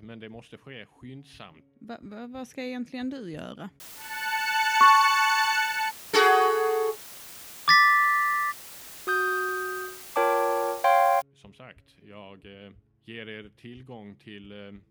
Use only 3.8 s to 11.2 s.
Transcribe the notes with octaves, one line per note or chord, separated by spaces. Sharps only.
A5 F#6 C#7
C#6
F#4 G#4 A4
D6 A6 B6
F#4 D#6 G6
F4 A#4 C#5 G5 A5 D6
C#5 F5 G5 C6